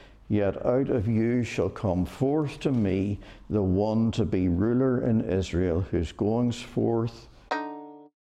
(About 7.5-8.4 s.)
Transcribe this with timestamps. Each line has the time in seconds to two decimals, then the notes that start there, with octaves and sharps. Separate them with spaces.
7.51 D3 D#4